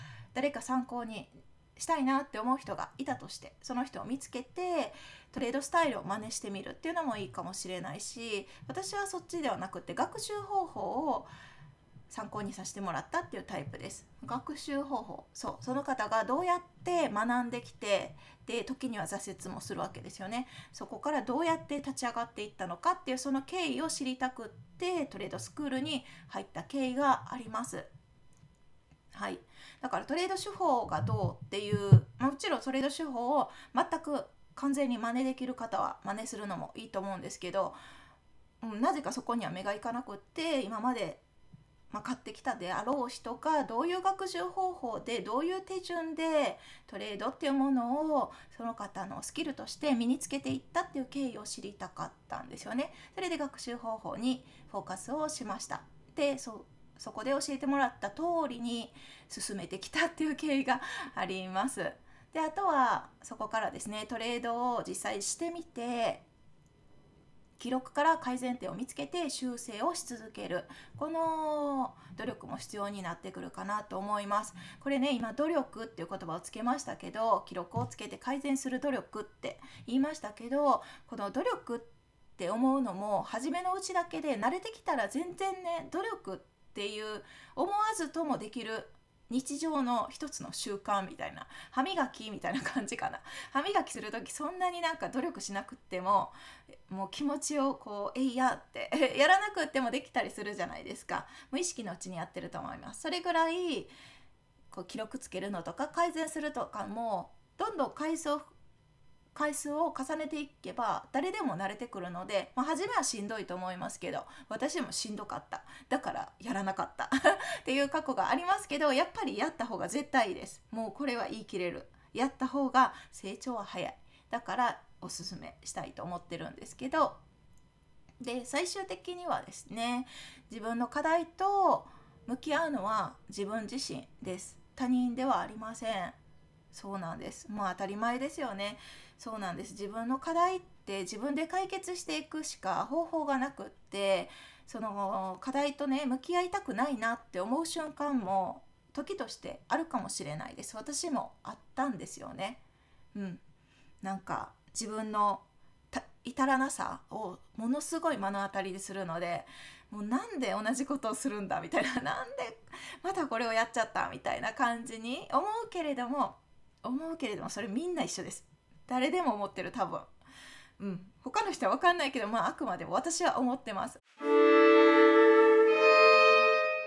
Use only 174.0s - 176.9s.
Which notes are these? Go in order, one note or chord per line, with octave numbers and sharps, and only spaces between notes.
D4 E4 A4
C5 D#5